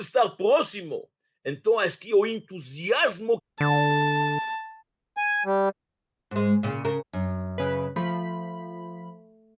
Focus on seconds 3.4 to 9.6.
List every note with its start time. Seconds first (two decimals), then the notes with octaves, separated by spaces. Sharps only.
3.60 D3 A5
5.17 G#5
5.46 G3
6.31 G#2 G#3
6.63 A#2 C#3
6.85 C#3 A#4
7.13 F#2
7.58 C#3 B4
7.96 F3 A3 B5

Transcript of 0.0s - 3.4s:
de estar próximo. Então, é que o entusiasmo